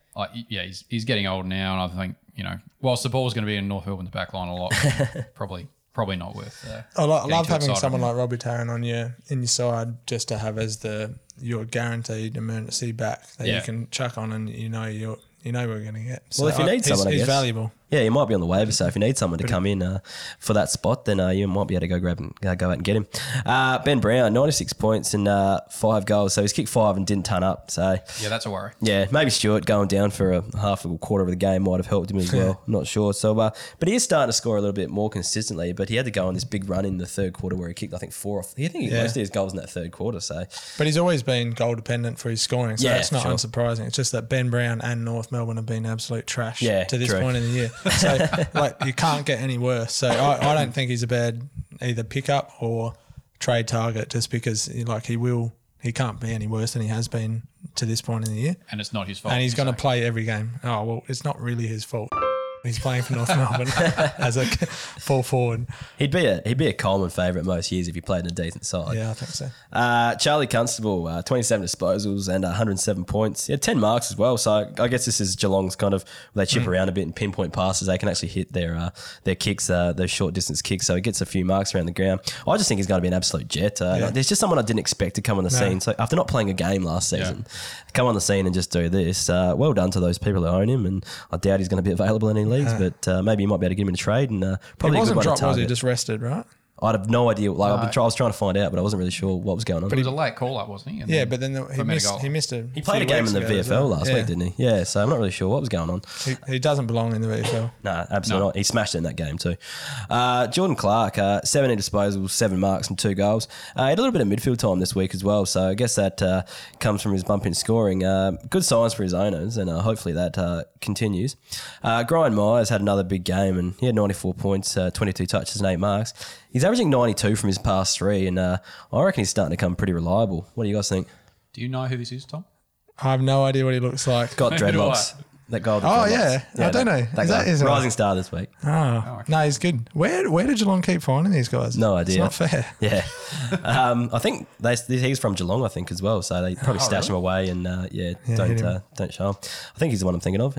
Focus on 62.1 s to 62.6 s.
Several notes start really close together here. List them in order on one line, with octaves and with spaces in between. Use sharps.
D6 E6 C5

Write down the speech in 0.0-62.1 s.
I, yeah, he's, he's getting old now. And I think, you know, whilst the ball's going to be in North Melbourne's back line a lot, probably probably not worth uh, I, lo- I love too having someone like Robbie Tarrant on your in your side just to have as the your guaranteed emergency back that Yeah. you can chuck on and you know you are you know we're going to get. So Well, if you need he's, someone, I he's valuable. Yeah, you might be on the waiver, so if you need someone to come in uh, for that spot, then uh, you might be able to go grab and uh, go out and get him. Uh, ben Brown, 96 points and uh, five goals, so he's kicked five and didn't turn up. So Yeah, that's a worry. Yeah, maybe Stewart going down for a half a quarter of the game might have helped him as well. I'm not sure. So, uh, but he is starting to score a little bit more consistently. But he had to go on this big run in the third quarter where he kicked, I think, four off. I think he Yeah. most of his goals in that third quarter. So, But he's always been goal dependent for his scoring, so Yeah, it's not sure. unsurprising. It's just that Ben Brown and North Melbourne have been absolute trash Yeah, to this true. point in the year. So like you can't get any worse. So I, I don't think he's a bad either pickup or trade target just because like he will he can't be any worse than he has been to this point in the year. And it's not his fault. And he's going to play every game. Oh well, it's not really his fault.